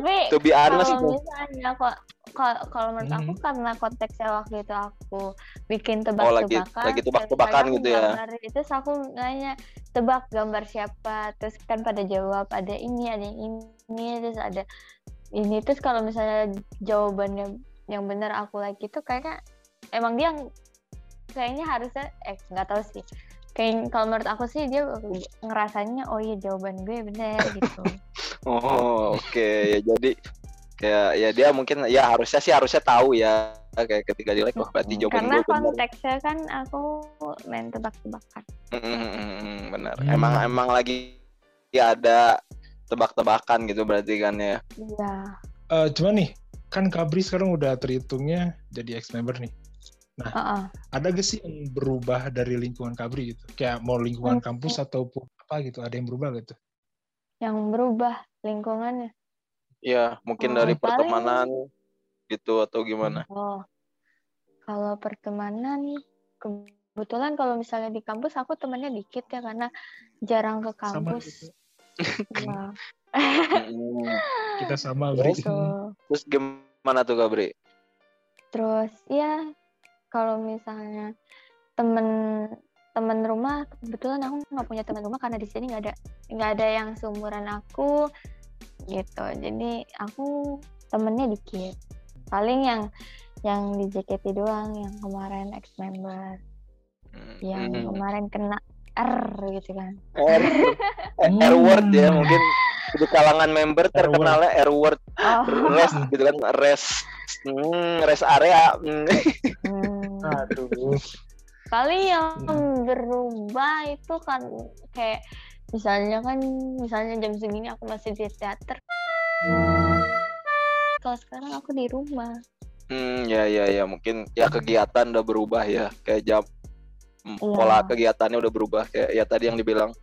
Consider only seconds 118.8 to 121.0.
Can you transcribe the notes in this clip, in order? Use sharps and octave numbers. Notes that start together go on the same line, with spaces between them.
F5
E5
F2 E3 A#3
D5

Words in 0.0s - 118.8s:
Tapi to be honest kalau misalnya kok kalau menurut aku Mhm. karena konteksnya waktu itu aku bikin Oh, lagi- tebak-tebakan lagi tebak-tebakan gitu ya. gambar, itu aku nanya tebak gambar siapa terus kan pada jawab ada ini ada yang ini terus ada ini terus kalau misalnya jawabannya yang benar aku like itu kayaknya emang dia kayaknya harusnya eh nggak tahu sih kayak kalau menurut aku sih dia ngerasanya oh iya jawaban gue benar gitu Oh oke ya jadi kayak ya dia mungkin ya harusnya sih harusnya tahu ya kayak ketika di like wah berarti jawaban karena gue benar. konteksnya kan aku main tebak-tebakan Mm-mm, benar. Hmm. Emang emang lagi ya ada tebak-tebakan gitu berarti kan ya. iya Eh, cuman nih, kan Kabri sekarang udah terhitungnya jadi ex-member nih. Heeh. Ada gak sih yang berubah dari lingkungan Kabri gitu? Kayak mau lingkungan Hmm. kampus ataupun apa gitu? Ada yang berubah gitu? yang berubah lingkungannya Ya mungkin Oh, dari paling- pertemanan gitu atau gimana? oh kalau pertemanan kebetulan kalau misalnya di kampus aku temannya dikit ya karena jarang ke Sama kampus gitu. Nah, Mm. Kita sama Bri. Terus? gitu. Terus gimana tuh Kabri? terus ya kalau misalnya temen temen rumah kebetulan aku nggak punya teman rumah karena di sini nggak ada nggak ada yang seumuran aku gitu. Jadi aku temennya dikit. Paling yang yang di JKT doang yang kemarin ex member yang Mm. kemarin kena R gitu kan. R. R word ya mungkin di kalangan member terkenalnya R word oh. Rest gitu kan rest. Hmm, rest area. Hmm. Aduh. Paling yang Hmm. berubah itu kan kayak misalnya kan misalnya jam segini aku masih di teater